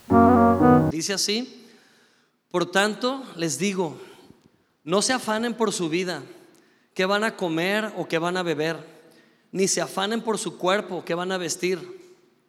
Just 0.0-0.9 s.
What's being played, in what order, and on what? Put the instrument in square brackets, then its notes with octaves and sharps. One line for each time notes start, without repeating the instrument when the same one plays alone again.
[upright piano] F#2 [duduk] A#3
[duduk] B3
[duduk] A#3 [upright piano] C#4
[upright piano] D#3 [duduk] B3